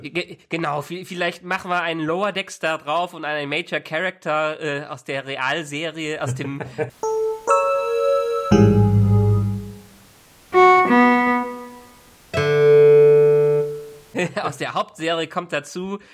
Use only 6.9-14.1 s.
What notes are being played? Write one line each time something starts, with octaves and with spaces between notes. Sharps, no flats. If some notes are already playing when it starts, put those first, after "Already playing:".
A4
A#4 C#5 E6
A1 G#2 E3 G3 G#4
F#4
B3
D3 E5